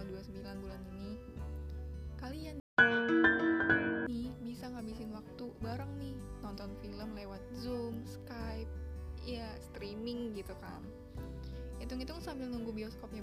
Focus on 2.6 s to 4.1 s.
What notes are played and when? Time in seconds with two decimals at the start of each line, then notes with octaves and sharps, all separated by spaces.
2.78 A#3 F#6 G#6
3.09 E4
3.24 G6 A6
3.39 E4
3.60 G6
3.69 A#3 F#6 G#6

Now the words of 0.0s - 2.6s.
29 bulan ini. Kalian